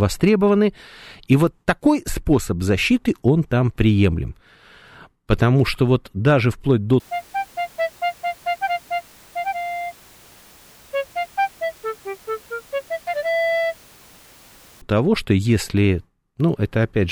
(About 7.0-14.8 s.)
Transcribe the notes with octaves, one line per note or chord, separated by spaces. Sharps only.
F5
G5
F5
E5
F5
F5
F5
G5
F5
F5
F5
G5
F5
C#5
F5
G5
E5
A4
G4
A4
A#4
C#5
E5
F5
D5
E5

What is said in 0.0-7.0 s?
востребованы. И вот такой способ защиты, он там приемлем. Потому что вот даже вплоть до